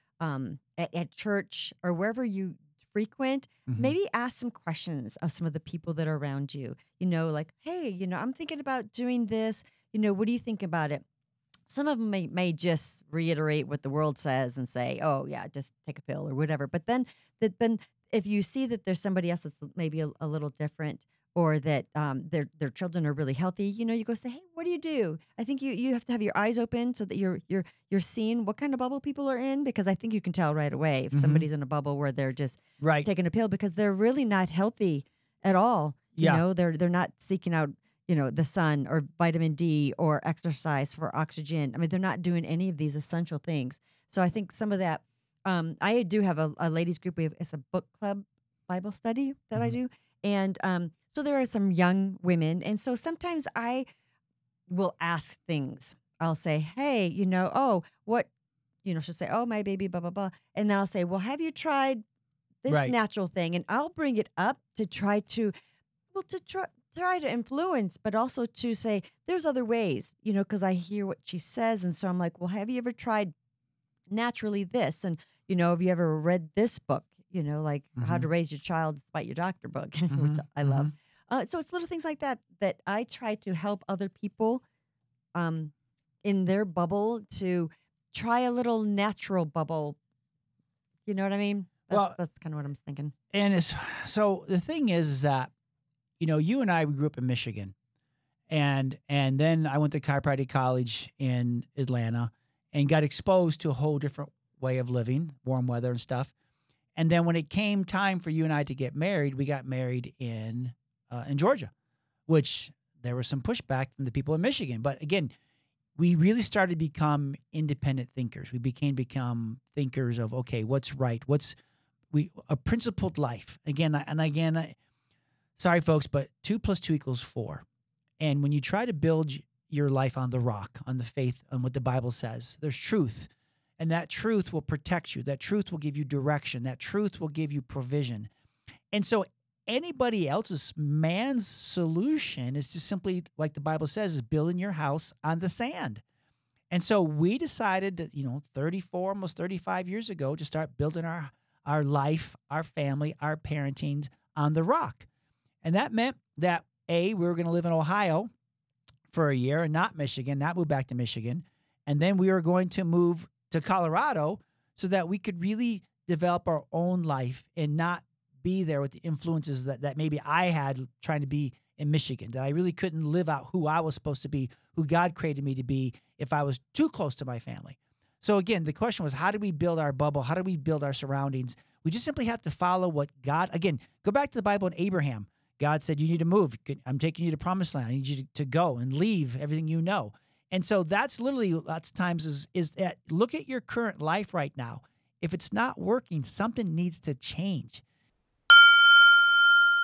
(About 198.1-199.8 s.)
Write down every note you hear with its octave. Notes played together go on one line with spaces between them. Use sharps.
F6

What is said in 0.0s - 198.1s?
um at, at church or wherever you frequent, Mhm. maybe ask some questions of some of the people that are around you. You know, like, hey, you know, I'm thinking about doing this. You know, what do you think about it? Some of them may, may just reiterate what the world says and say, oh, yeah, just take a pill or whatever. But then, that then if you see that there's somebody else that's maybe a, a little different or that um, their their children are really healthy, you know, you go say, hey, what do you do? I think you you have to have your eyes open so that you're you're you're seeing what kind of bubble people are in because I think you can tell right away if Mhm. somebody's in a bubble where they're just Right. taking a pill because they're really not healthy at all. You Yeah. know, they're they're not seeking out, you know, the sun or vitamin D or exercise for oxygen. I mean, they're not doing any of these essential things. So I think some of that um I do have a, a ladies group. We have it's a book club Bible study that I Mhm. do. And um so there are some young women and so sometimes I will ask things. I'll say, "Hey, you know, oh, what you know, she'll say, "Oh, my baby, blah blah blah," and then I'll say, "Well, have you tried this Right. natural thing?" And I'll bring it up to try to, well, to try try to influence, but also to say, "There's other ways," you know, because I hear what she says, and so I'm like, "Well, have you ever tried naturally this?" And you know, have you ever read this book? You know, like How to Raise Your Child Despite Your Doctor book, which Mhm, I love. Uh, so it's little things like that that I try to help other people um, in their bubble to try a little natural bubble. You know what I mean? That's, Well- that's kind of what I'm thinking. And it's so the thing is, is that you know you and I we grew up in Michigan, and and then I went to chiropractic college in Atlanta, and got exposed to a whole different way of living, warm weather and stuff. And then when it came time for you and I to get married, we got married in uh, in Georgia, which there was some pushback from the people in Michigan. But again, we really started to become independent thinkers. We became become thinkers of okay, what's right, what's we a principled life again and again I, sorry folks but two plus two equals four and when you try to build your life on the rock on the faith on what the bible says there's truth and that truth will protect you that truth will give you direction that truth will give you provision and so anybody else's man's solution is just simply like the bible says is building your house on the sand and so we decided that you know 34 almost 35 years ago to start building our our life, our family, our parenting on the rock. And that meant that A, we were going to live in Ohio for a year and not Michigan, not move back to Michigan. And then we were going to move to Colorado so that we could really develop our own life and not be there with the influences that, that maybe I had trying to be in Michigan, that I really couldn't live out who I was supposed to be, who God created me to be if I was too close to my family. So again, the question was, how do we build our bubble? How do we build our surroundings? We just simply have to follow what God. Again, go back to the Bible and Abraham. God said, "You need to move. I'm taking you to promised land. I need you to go and leave everything you know." And so that's literally lots of times is is that look at your current life right now. If it's not working, something needs to change.